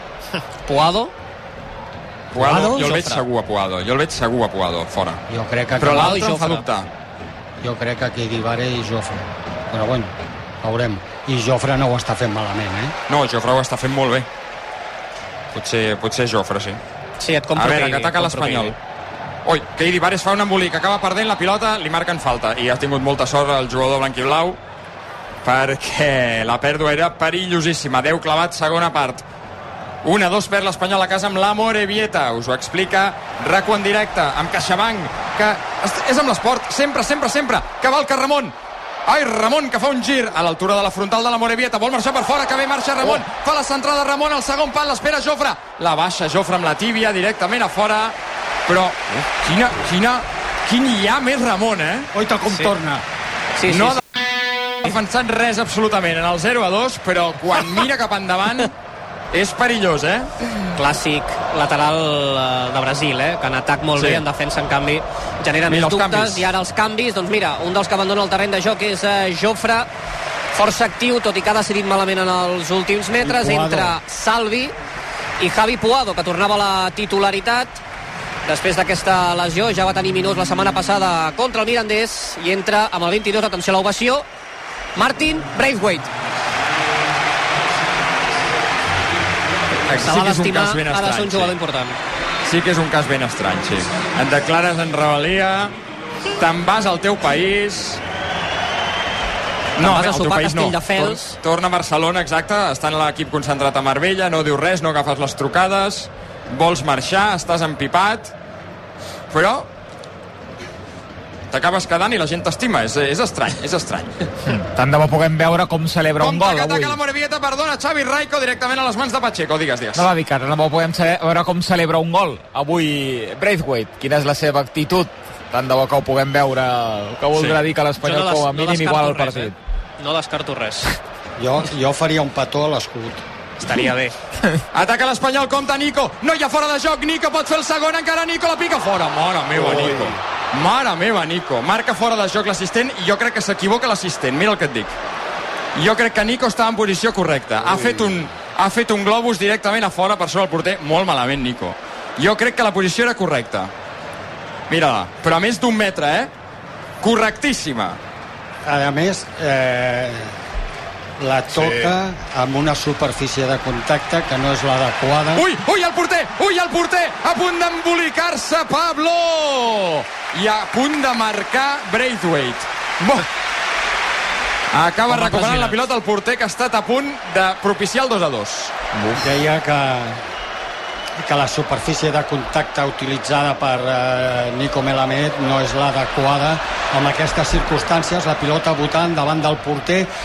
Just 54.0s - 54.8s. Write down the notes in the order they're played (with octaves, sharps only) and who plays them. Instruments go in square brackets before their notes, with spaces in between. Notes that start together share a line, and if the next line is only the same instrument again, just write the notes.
[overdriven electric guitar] B3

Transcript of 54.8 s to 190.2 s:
defensat res absolutament en el 0 a 2, però quan mira cap endavant és perillós, eh? clàssic lateral eh, de Brasil, eh? que en atac molt Sí. bé, en defensa, en canvi, genera Mira més dubtes, canvis. i ara els canvis, doncs mira, un dels que abandona el terreny de joc és eh, Jofre, força actiu, tot i que ha decidit malament en els últims metres, entra Salvi i Javi Puado, que tornava a la titularitat, després d'aquesta lesió, ja va tenir minuts la setmana passada contra el Mirandés, i entra amb el 22, atenció a l'ovació, Martin Braithwaite. Sí Se l'ha que és un cas ben ha de ser un estrany, jugador sí. important. Sí que és un cas ben estrany, sí. Et declares en rebel·lia, te'n vas al teu país... vas a al teu sopar país no. Torna a Barcelona, exacte, està en l'equip concentrat a Marbella, no diu res, no agafes les trucades, vols marxar, estàs empipat, però t'acabes quedant i la gent t'estima, és, és estrany, és estrany. Tant de bo puguem veure com celebra un Compte gol que avui. ataca la Morevieta, perdona, Xavi Raico directament a les mans de Pacheco, digues, digues. No va dir que tant de bo puguem veure com celebra un gol avui Braithwaite. Quina és la seva actitud? Tant de bo que ho puguem veure, que voldrà Sí. dir que l'Espanyol no com a no mínim descarto igual el res, partit. Eh? No descarto res. Jo, jo faria un petó a l'escut. Estaria bé. Ataca l'Espanyol, compta Nico. No hi ha fora de joc, Nico pot fer el segon, encara Nico la pica fora. Mare meva. Nico. Mare meva, Nico. Marca fora de joc l'assistent i jo crec que s'equivoca l'assistent. Mira el que et dic. Jo crec que Nico estava en posició correcta. Ha fet, un, ha fet un globus directament a fora per sobre el porter. Molt malament, Nico. Jo crec que la posició era correcta. Mira-la. Però a més d'un metre, eh? Correctíssima. A més, eh, la toca amb una superfície de contacte que no és l'adequada. Ui, ui, el porter! Ui, el porter! A punt d'embolicar-se, Pablo! I a punt de marcar Braithwaite. Bo. Acaba Com recuperant la pilota el porter que ha estat a punt de propiciar el 2 a 2. Deia que, que la superfície de contacte utilitzada per eh, Nico Melamed no és l'adequada. En aquestes circumstàncies, la pilota votant davant del porter